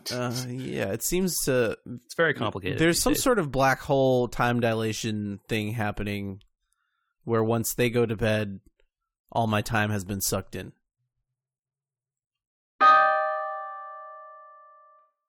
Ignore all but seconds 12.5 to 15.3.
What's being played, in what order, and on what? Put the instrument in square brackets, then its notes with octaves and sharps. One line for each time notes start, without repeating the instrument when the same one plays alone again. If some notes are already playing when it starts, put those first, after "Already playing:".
[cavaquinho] D5 D#5 G5